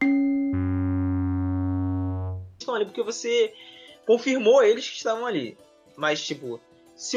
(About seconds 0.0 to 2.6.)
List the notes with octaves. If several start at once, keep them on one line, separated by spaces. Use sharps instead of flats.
C#4 C7
F#2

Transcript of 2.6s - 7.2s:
estão ali porque você confirmou eles que estavam ali. Mas, tipo, se